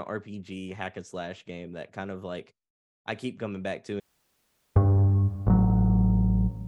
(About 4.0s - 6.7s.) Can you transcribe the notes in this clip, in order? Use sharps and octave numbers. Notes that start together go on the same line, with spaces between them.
G2
A1 F#3